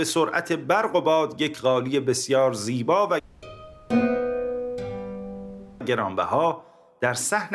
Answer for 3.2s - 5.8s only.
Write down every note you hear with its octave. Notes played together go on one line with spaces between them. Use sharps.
D#5
B3 D#4 C5 E5
G3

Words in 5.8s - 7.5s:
گرانبها در صحن